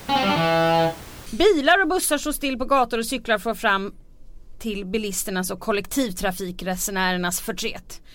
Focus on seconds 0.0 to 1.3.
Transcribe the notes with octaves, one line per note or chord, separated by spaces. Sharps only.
C#4
C4
G3
D4
E3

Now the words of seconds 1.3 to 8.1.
Bilar och bussar står still på gator och cyklar för fram till bilisternas och kollektivtrafikresenärernas förtret.